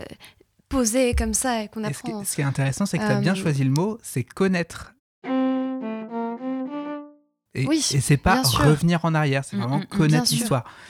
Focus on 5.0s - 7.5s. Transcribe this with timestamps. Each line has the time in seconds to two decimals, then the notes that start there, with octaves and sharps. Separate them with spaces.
5.24 C4
5.82 A3
6.11 A#3
6.40 C4
6.69 D4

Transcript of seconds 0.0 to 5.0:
posée comme ça et qu'on apprend. Ce qui, est intéressant, c'est que tu as bien choisi le mot, c'est connaître.